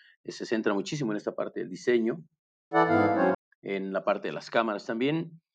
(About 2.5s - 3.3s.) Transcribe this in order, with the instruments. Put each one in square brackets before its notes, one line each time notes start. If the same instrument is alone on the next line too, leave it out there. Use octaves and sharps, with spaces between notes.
[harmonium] E3 E4 A4 D5 F#5
G#2 B3 E4 F5
F#3 C4 C#4 C5 C#5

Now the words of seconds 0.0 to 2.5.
eh, se centra muchísimo en esta parte del diseño,